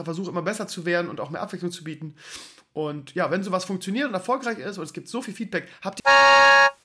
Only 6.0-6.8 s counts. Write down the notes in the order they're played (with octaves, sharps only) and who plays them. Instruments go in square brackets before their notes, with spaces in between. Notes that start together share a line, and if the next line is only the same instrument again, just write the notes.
[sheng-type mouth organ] C#5 G#5 A#5 F6